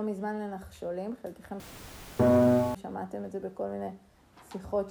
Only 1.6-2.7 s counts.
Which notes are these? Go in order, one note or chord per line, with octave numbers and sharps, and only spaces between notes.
B2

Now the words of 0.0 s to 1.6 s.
מזמן לנחשולים, חלקכם